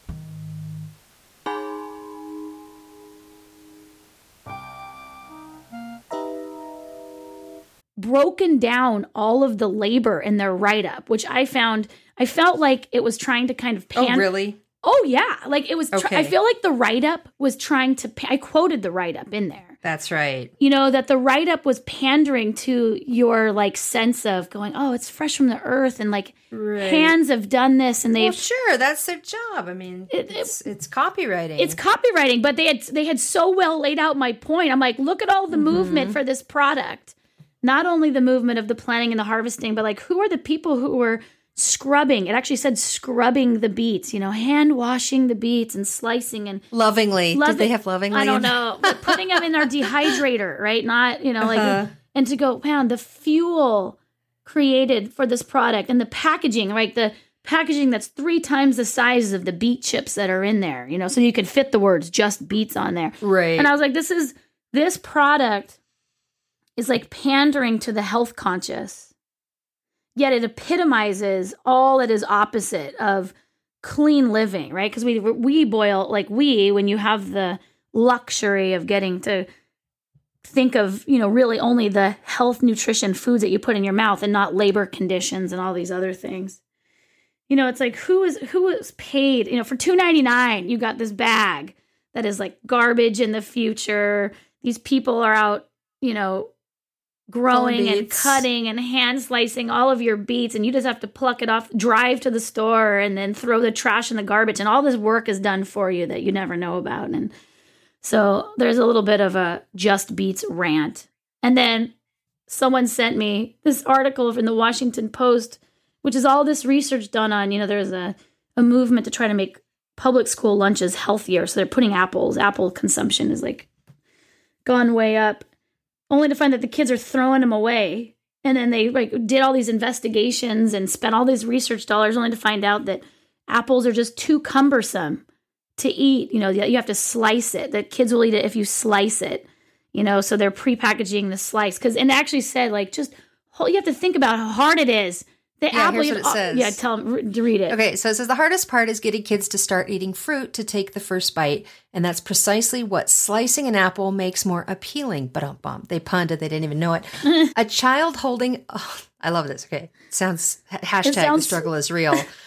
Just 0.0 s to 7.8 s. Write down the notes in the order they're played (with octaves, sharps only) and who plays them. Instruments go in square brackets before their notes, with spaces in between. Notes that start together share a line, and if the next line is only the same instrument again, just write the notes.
[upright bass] G#2 D#3
[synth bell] D#4 G#4 G#5 B5 C6
[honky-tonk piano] C2 G5 [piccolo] D6
[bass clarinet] D#4
[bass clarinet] A#3 [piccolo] F5
[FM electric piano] D#4 G4 B4 D#5 E5 A#5